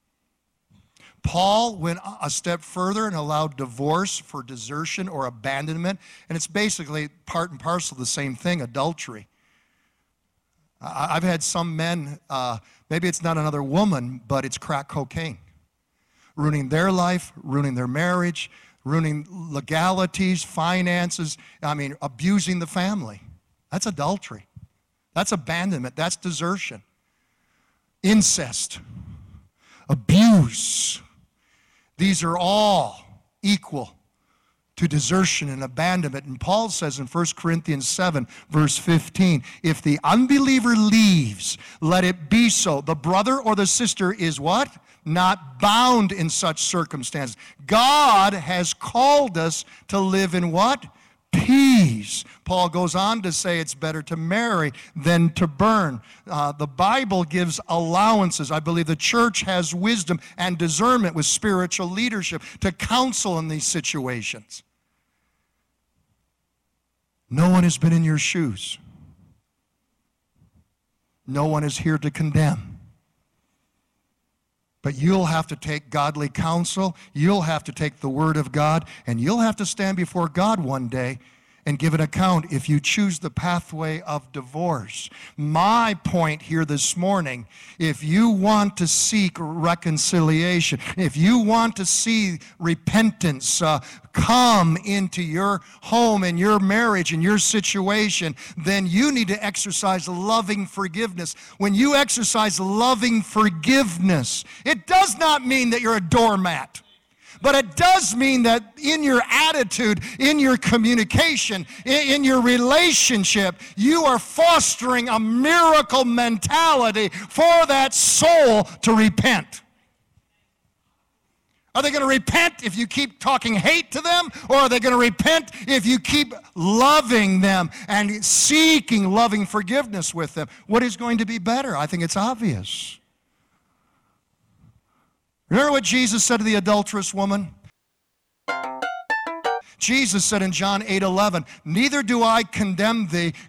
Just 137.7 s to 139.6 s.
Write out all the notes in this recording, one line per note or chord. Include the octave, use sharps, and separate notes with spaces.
C3 F5 C6
C3
F5 F#5
A5
E4
A#4 D5 F#5 G5